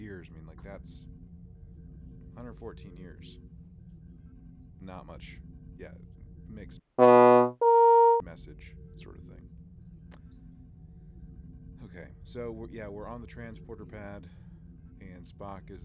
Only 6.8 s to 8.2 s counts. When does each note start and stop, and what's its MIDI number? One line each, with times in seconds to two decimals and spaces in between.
6.99 7.43 47
7.62 8.18 70